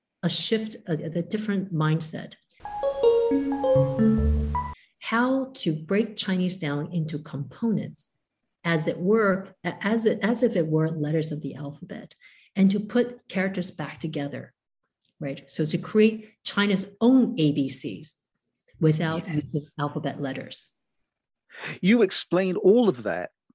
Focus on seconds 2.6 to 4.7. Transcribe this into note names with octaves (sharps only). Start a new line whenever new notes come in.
G#5
C#5
A#4
C#4
G#5
C5
C#3
A3
D2
D2
B5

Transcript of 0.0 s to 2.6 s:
a shift, a, a different mindset,